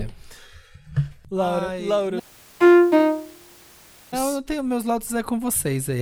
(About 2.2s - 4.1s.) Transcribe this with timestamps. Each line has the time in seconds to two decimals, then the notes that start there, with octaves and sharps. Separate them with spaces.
2.61 F4
2.92 D#4